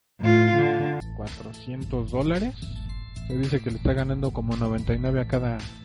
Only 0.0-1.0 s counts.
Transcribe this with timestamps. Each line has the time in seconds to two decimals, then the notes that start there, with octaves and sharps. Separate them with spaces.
0.21 A2 F4
0.55 D3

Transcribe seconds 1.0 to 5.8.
400 dólares, se dice que le está ganando como 99 a cada